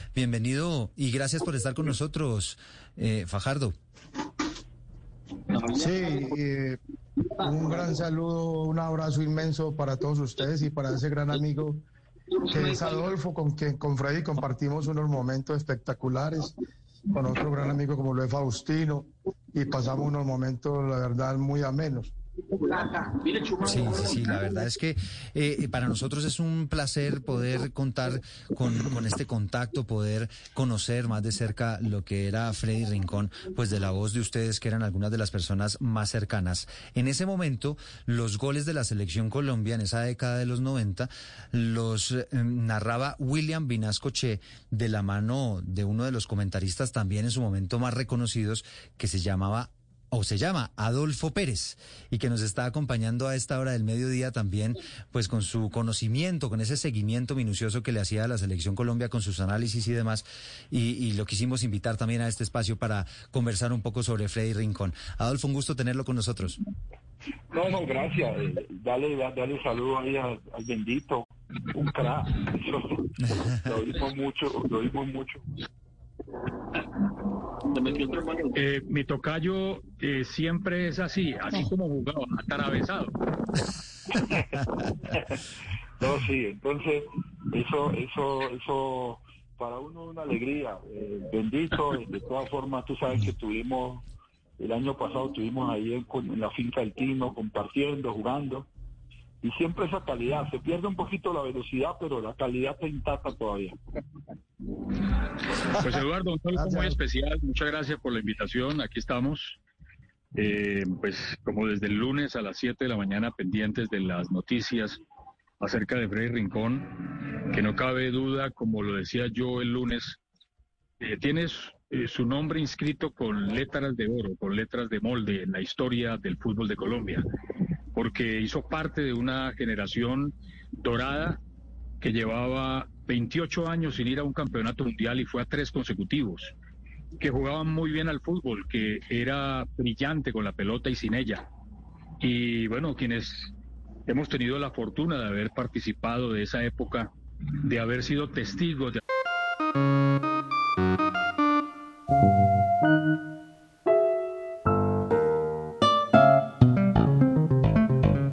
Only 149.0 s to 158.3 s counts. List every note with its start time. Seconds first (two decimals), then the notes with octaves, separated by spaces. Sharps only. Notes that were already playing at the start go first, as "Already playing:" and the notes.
149.09 C5
149.25 F5
149.60 D#4
149.75 C#3
150.23 D#4
150.51 D6
150.77 F#2
150.99 D#4
151.15 F5
151.38 D4
152.09 D2 C#3 F5
152.23 G2 A#2
152.82 D#3 D#4 F#6
153.86 F#4 G#4 E5
154.65 G1 E6
155.11 D#2 A#4
155.82 D5
156.13 C#3 E5 F5
156.61 B2
156.76 G3
156.95 A1
157.07 C#3
157.21 C4
157.36 D#3
157.51 C3
157.63 G#1
157.76 A3
157.89 C3
158.03 G1
158.15 C#3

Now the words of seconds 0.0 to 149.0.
Bienvenido y gracias por estar con nosotros, eh, Fajardo. Sí, eh, un gran saludo, un abrazo inmenso para todos ustedes y para ese gran amigo que es Adolfo, con quien con Freddy compartimos unos momentos espectaculares, con otro gran amigo como lo es Faustino, y pasamos unos momentos, la verdad, muy amenos. Sí, sí, sí, la verdad es que eh, para nosotros es un placer poder contar con, este contacto, poder conocer más de cerca lo que era Freddy Rincón, pues de la voz de ustedes, que eran algunas de las personas más cercanas. En ese momento, los goles de la selección Colombia en esa década de los 90 los eh, narraba William Vinasco Che de la mano de uno de los comentaristas también en su momento más reconocidos, que se llamaba o se llama Adolfo Pérez y que nos está acompañando a esta hora del mediodía también, pues con su conocimiento, con ese seguimiento minucioso que le hacía a la selección Colombia con sus análisis y demás. Y, lo quisimos invitar también a este espacio para conversar un poco sobre Freddy Rincón. Adolfo, un gusto tenerlo con nosotros. No, no, gracias. Eh, dale, dale saludo ahí al, bendito, un crack. lo oímos mucho, lo oímos mucho. Eh, mi tocayo eh, siempre es así, así como jugaba, atravesado. no, sí, entonces eso, eso, eso para uno es una alegría. Eh, bendito, de todas formas, tú sabes que tuvimos, el año pasado estuvimos ahí en, en la finca del Tino, compartiendo, jugando y siempre esa calidad. Se pierde un poquito la velocidad, pero la calidad está intacta todavía. Pues Eduardo, un saludo muy especial. Muchas gracias por la invitación. Aquí estamos. Eh, pues como desde el lunes a las 7 de la mañana pendientes de las noticias acerca de Freddy Rincón, que no cabe duda, como lo decía yo el lunes, eh, tienes eh, su nombre inscrito con letras de oro, con letras de molde en la historia del fútbol de Colombia porque hizo parte de una generación dorada que llevaba 28 años sin ir a un campeonato mundial y fue a tres consecutivos, que jugaban muy bien al fútbol, que era brillante con la pelota y sin ella. Y bueno, quienes hemos tenido la fortuna de haber participado de esa época, de haber sido testigos, de